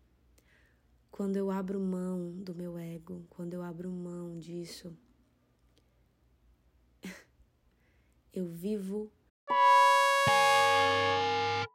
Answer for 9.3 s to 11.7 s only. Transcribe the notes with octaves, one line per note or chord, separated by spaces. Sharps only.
C#5 B5
A#4 G#5